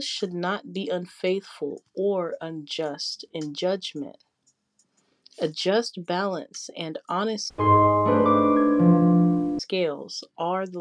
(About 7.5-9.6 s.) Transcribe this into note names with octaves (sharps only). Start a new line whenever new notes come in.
G#2 G#4 C6 C7
A3 D4 B4 C5
D6 D7
G#6
F3